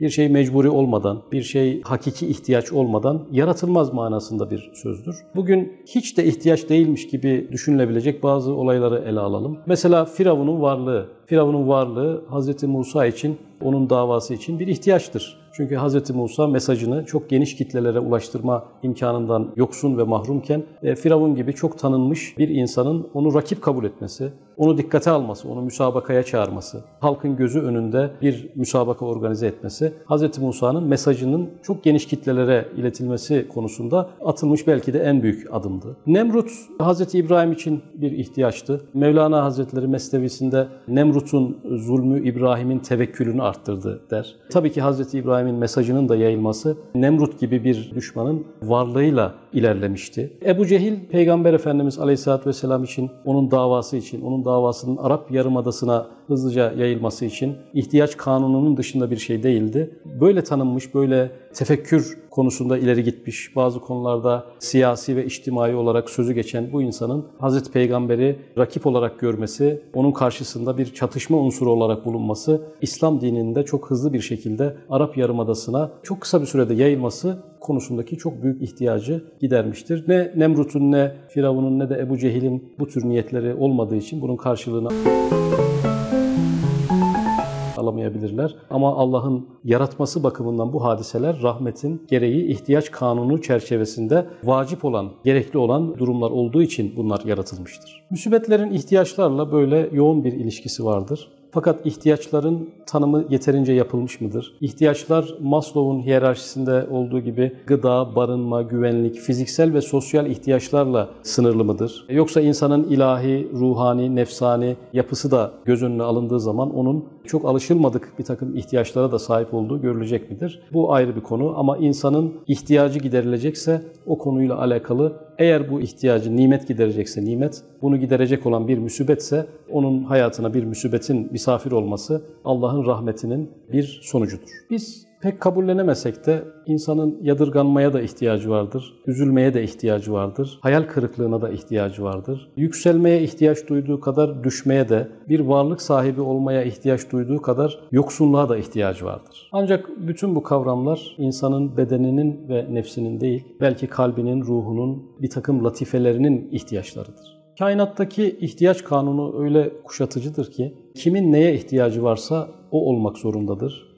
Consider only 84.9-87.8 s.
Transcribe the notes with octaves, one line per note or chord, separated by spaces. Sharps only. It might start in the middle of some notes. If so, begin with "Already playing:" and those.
Already playing: A3
C4 F#4 A4
E3 G#4 C5
C5
C#3 A4 C#5
A3 C#5 E5
C4
E3
C#3
F#3 G#5
A5
A3 G#5
A5
C#3 E5 G#5